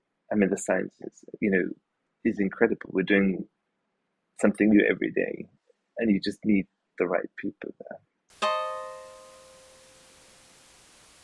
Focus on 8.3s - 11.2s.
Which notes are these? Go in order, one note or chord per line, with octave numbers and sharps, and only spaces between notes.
C5 D#5 A5 C#6